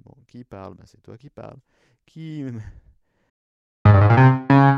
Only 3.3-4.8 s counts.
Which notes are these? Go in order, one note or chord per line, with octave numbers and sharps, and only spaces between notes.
G#2
G2
G#2
A#2
C3
C#3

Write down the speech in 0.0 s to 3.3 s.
Bon, qui parle? Ben, c'est toi qui parles. Qui